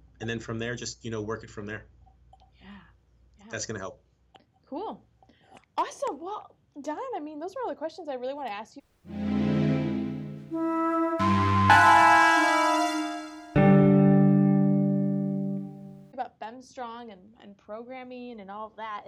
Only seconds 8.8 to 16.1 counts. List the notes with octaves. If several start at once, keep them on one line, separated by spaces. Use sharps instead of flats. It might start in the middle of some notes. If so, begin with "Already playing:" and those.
F2 D3 G#3 C4 E4
E4
G2 C6
E4 F5 G#5 A5 F#6
D#4
D3 G3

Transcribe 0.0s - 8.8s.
and then from there, just you know, work it from there. Yeah, yeah. that's gonna help. Cool, awesome. Well, Don, I mean, those were all the questions I really want to ask you